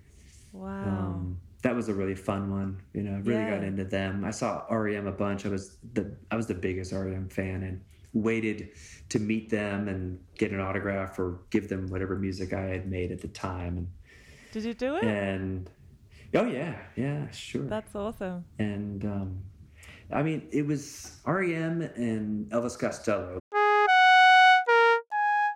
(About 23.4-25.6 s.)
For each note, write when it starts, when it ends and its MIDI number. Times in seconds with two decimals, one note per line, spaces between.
23.55 23.88 68
23.88 24.61 78
24.68 24.97 70
25.12 25.52 80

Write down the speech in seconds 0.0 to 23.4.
Wow. um, that was a really fun one. You know, I really Yeah. got into them. I saw REM a bunch. I was the I was the biggest REM fan and waited to meet them and get an autograph or give them whatever music I had made at the time. And Did you do it? and oh yeah, yeah, sure. That's awesome. and um, I mean, it was REM and Elvis Costello.